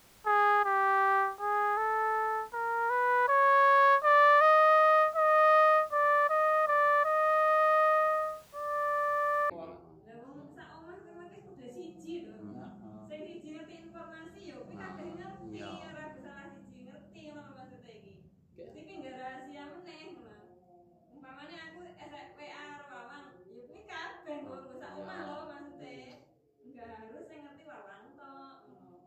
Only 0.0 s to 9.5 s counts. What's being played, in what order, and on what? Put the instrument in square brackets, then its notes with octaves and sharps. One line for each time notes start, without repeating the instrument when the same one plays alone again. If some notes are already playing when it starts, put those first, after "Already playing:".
[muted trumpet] G#4
G4
G#4
A4
A#4
B4
C#5
D5
D#5
D#5
D5
D#5
D5
D#5
D5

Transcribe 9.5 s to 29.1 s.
lah wong sak omah memang wis udah siji lho Hmm. Sing siji ngerti informasi ya kuwi kabeh ngerti Iya. ora bisa salah siji ngerti ngono maksudnya iki Jadi nggak rahasia meneh ngono. Umpamane aku SWA Wawang, ya kuwi kabeh nggo sak omah Iya. lho maksudnya. Enggak harus sing ngerti Wawang tok.